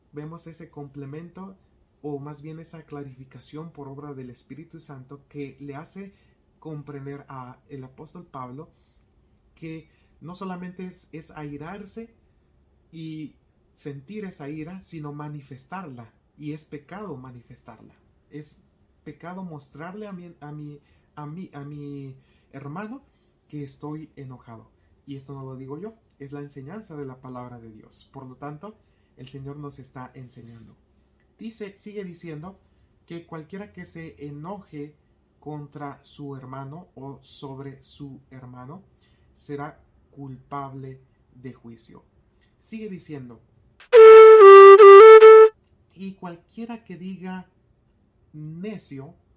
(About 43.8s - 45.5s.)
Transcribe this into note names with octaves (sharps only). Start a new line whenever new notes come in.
B4
A4
A4
G4
A4
G4
A4
A4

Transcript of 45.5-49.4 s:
y cualquiera que diga necio